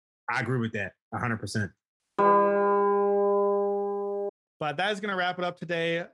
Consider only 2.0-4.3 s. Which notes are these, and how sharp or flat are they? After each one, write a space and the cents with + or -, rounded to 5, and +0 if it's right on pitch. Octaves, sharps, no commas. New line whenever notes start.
G3 +45